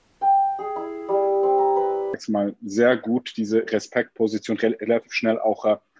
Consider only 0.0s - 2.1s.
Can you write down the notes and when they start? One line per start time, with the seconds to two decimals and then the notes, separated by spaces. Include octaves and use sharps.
0.21 G5
0.59 G#4
0.76 E4
1.09 G3
1.43 C4
1.58 A#5
1.76 B4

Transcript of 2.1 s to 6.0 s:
jetzt mal, sehr gut diese Respektposition relativ schnell auch äh,